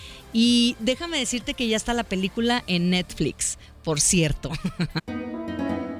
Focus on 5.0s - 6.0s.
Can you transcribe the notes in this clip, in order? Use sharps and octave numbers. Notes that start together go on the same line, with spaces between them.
A#3 B3 D#4
E4
D#4
C#4 E4
B3 D#4